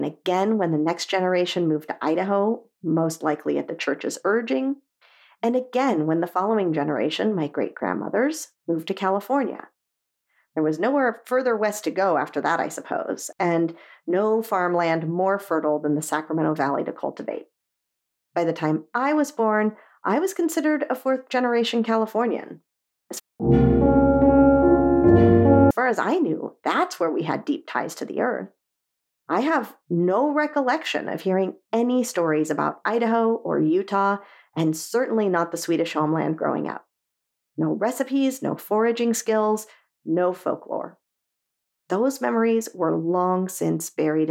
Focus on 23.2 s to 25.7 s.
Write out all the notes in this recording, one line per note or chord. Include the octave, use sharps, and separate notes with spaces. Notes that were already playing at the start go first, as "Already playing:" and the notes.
C#2 C3 F3 A#3
C#4
C#4
F4
G2 F3 A#3 F4
C#4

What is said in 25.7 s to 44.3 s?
far as I knew, that's where we had deep ties to the earth. I have no recollection of hearing any stories about Idaho or Utah, and certainly not the Swedish homeland growing up. No recipes, no foraging skills, no folklore. Those memories were long since buried